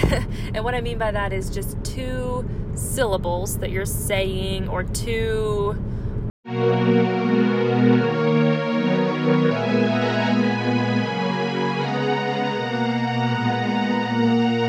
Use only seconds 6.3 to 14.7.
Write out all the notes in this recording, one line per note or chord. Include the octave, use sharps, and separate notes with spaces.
B2 F#3 A#3 F#4 A#4
B2 G#3 B3
D#3 A#3 A#4 C#5
D#3 F#3 B3
A#2 G#3 B3 E5 G#5
F#5 A#5
A#2 G#3 B3 G#5 B5
C#3 F#3 A#3
C#3 G#3 B3 F#5 A#5
B2 A#3
A#2 G#3 B3
A#2 A#3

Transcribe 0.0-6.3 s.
and what I mean by that is just two syllables that you're saying or two